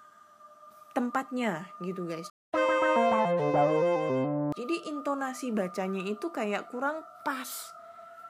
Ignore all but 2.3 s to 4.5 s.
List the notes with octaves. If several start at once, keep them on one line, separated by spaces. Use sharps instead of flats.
D#4 C5
D#4
D#4
A#3
A3
F3
D3 C5
D3
D#3
F3
D#3
C3
D3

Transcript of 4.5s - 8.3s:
Jadi intonasi bacanya itu kayak kurang pas.